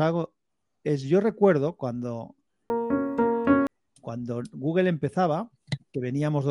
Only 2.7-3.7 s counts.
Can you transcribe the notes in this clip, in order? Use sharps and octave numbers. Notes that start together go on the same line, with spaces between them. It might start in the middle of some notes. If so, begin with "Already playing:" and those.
Already playing: A#3
C#4
A#3
C#4